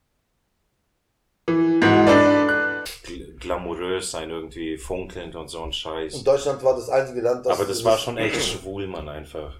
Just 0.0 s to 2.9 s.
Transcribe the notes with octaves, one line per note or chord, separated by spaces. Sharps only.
E3
G#2 E3 F#4
D4 A4 B4 D5
F#6